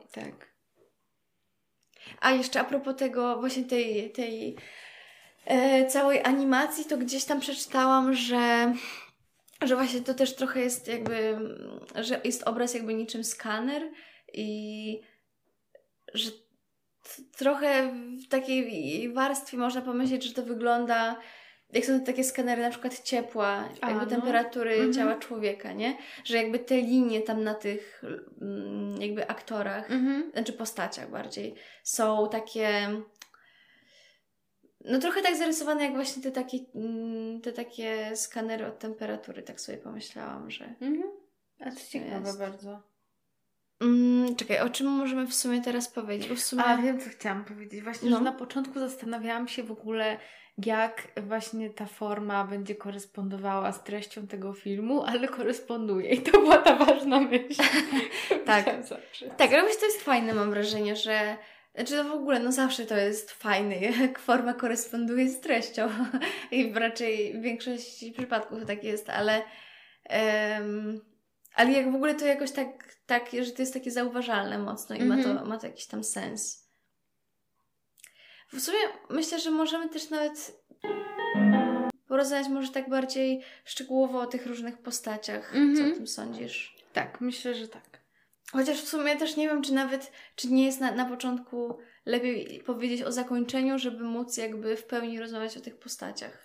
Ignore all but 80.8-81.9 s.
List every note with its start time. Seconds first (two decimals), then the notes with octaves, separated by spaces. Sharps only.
80.84 G4 G#4
81.19 A#4
81.34 G#3 C4 A#4
81.53 A#3 B3 E4 A4 C5 G5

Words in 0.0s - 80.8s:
Tak. A jeszcze a propos tego, właśnie tej, tej e, całej animacji, to gdzieś tam przeczytałam, że, że właśnie to też trochę jest jakby, że jest obraz jakby niczym skaner i że trochę w takiej warstwie można pomyśleć, że to wygląda jak są takie skanery na przykład ciepła, A, jakby no. temperatury Mhm. ciała człowieka, nie? Że jakby te linie tam na tych mm, jakby aktorach Mhm. znaczy postaciach bardziej, są takie no trochę tak zarysowane jak właśnie te takie, mm, te takie skanery od temperatury, tak sobie pomyślałam, że... Mhm. A to ciekawe jest. bardzo. Mm, czekaj, o czym możemy w sumie teraz powiedzieć? Bo w sumie... A wiem, co chciałam powiedzieć. Właśnie, No. że na początku zastanawiałam się w ogóle, jak właśnie ta forma będzie korespondowała z treścią tego filmu, ale koresponduje. I to była ta ważna myśl. Tak. Tak, ale właśnie to jest fajne, mam wrażenie, że... Znaczy to w ogóle, no zawsze to jest fajne, jak forma koresponduje z treścią. I raczej w większości przypadków tak jest, ale... em, ale jak w ogóle to jakoś tak, tak, że to jest takie zauważalne mocno i ma, to, Mhm. ma to jakiś tam sens. W sumie myślę, że możemy też nawet